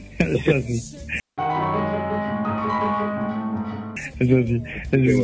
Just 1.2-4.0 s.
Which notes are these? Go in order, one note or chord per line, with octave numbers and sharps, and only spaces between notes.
D#3 F#5
B5
F#2
C#6
G#3
G#3
G#3
A2
G#2 D#6
C#6
G#3
B5
G#3 C#6
G#3
A2
A3
G#2
G#2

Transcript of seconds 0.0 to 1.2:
Eso sí,